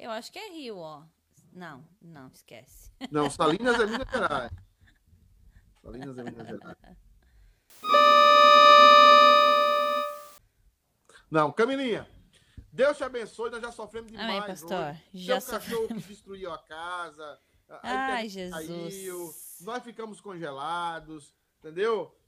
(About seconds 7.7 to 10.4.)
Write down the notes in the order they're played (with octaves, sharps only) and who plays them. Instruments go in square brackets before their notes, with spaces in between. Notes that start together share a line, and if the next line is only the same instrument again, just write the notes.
[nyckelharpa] D5 D#6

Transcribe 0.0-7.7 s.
Eu acho que é Rio, ó. Não, não, esquece. Não, Salinas é Minas Gerais. Salinas é Minas Gerais.